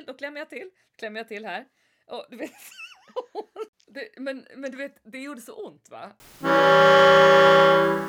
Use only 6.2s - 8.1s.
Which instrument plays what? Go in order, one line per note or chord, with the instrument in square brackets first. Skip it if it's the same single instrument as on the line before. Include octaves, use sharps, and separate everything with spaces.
[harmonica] E3 G3 C#4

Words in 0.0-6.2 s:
Då klämmer jag till. Klämmer jag till här. Och du vet. Det, men, men du vet, det gjorde så ont va?